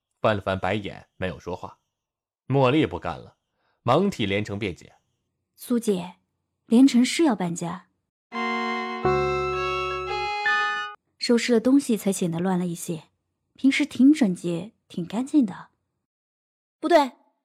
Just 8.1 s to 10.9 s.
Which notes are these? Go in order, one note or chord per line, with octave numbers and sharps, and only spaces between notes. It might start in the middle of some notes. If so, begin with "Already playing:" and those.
A#3 F#4 C6
C#2 F#4 C5 E6
C#5
G#4
D#6 F#6 A6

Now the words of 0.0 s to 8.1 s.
翻了翻白眼，没有说话。茉莉不干了，忙替连城辩解：“苏姐，连城是要搬家。”